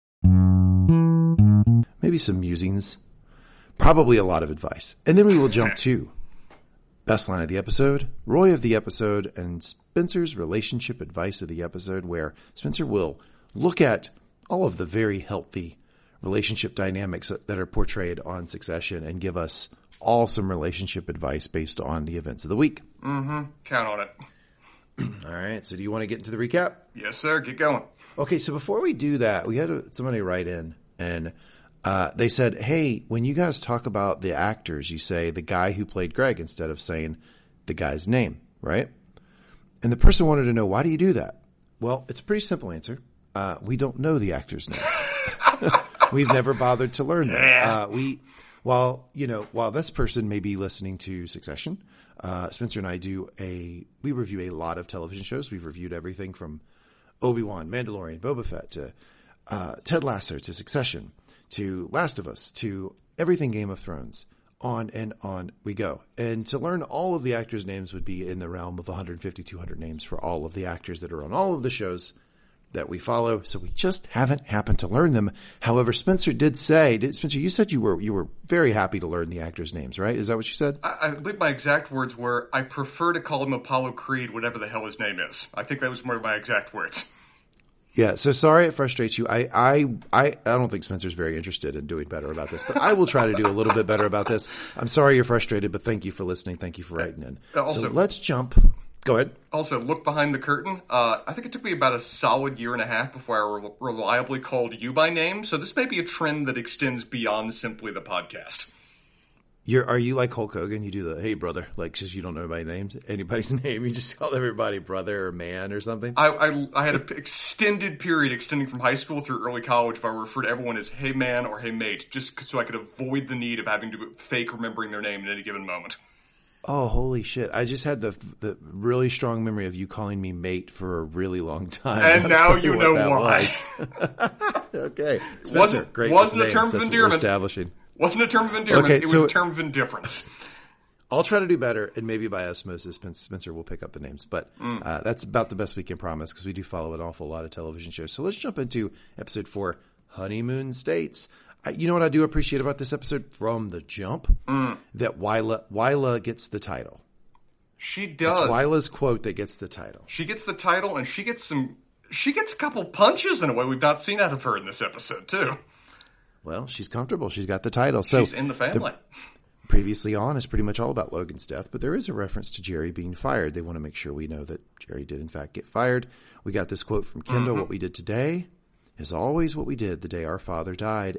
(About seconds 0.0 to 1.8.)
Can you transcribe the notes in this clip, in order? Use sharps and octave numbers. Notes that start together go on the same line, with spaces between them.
F#2
E3
G#2
A#2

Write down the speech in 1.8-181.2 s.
maybe some musings, probably a lot of advice. And then we will jump to best line of the episode, Roy of the episode, and Spencer's relationship advice of the episode, where Spencer will look at all of the very healthy relationship dynamics that are portrayed on Succession and give us all some relationship advice based on the events of the week. Mm-hmm. Count on it. All right. So do you want to get into the recap? Yes, sir. Get going. Okay. So before we do that, we had somebody write in and Uh, they said, "Hey, when you guys talk about the actors, you say the guy who played Greg instead of saying the guy's name, right?" And the person wanted to know why do you do that? Well, it's a pretty simple answer. Uh, we don't know the actors' names. We've never bothered to learn them. Uh, we, while you know, while this person may be listening to Succession, uh, Spencer and I do a we review a lot of television shows. We've reviewed everything from Obi Wan, Mandalorian, Boba Fett to uh, Ted Lasso to Succession to Last of Us to everything Game of Thrones. On and on we go. And to learn all of the actors' names would be in the realm of 150, 200 names for all of the actors that are on all of the shows that we follow. So we just haven't happened to learn them. However, Spencer did say, did, Spencer, you said you were, you were very happy to learn the actors' names, right? Is that what you said? I, I believe my exact words were, I prefer to call him Apollo Creed, whatever the hell his name is. I think that was more of my exact words. Yeah, so sorry it frustrates you. I, I, I, I don't think Spencer's very interested in doing better about this, but I will try to do a little bit better about this. I'm sorry you're frustrated, but thank you for listening. Thank you for writing in. Also- so let's jump. Go ahead. Also, look behind the curtain. Uh, I think it took me about a solid year and a half before I re- reliably called you by name, so this may be a trend that extends beyond simply the podcast. You're, are you like Hulk Hogan? You do the, hey brother, like, just you don't know anybody's names, anybody's name. You just call everybody brother or man or something. I, I, I had an extended period extending from high school through early college where I referred to everyone as hey man or hey mate, just so I could avoid the need of having to fake remembering their name at any given moment. Oh, holy shit. I just had the, the really strong memory of you calling me mate for a really long time. And That's now you know why. okay. Spencer, Wasn't- great wasn't a term of endearment. establishing. Wasn't a term of endearment, Okay, it was so- a term of indifference. I'll try to do better, and maybe by osmosis, Spencer will pick up the names. But Mm. uh, that's about the best we can promise because we do follow an awful lot of television shows. So let's jump into episode four, Honeymoon States. I, you know what I do appreciate about this episode from the jump? Mm. That Willa, Willa gets the title. She It's does. Willa's quote that gets the title. She gets the title and she gets some she gets a couple punches in a way we've not seen out of her in this episode too. Well, she's comfortable. She's got the title. So She's in the family. previously on is pretty much all about Logan's death, but there is a reference to Gerri being fired. They want to make sure we know that Gerri did in fact get fired. We got this quote from Kendall, what we did today is always what we did the day our father died.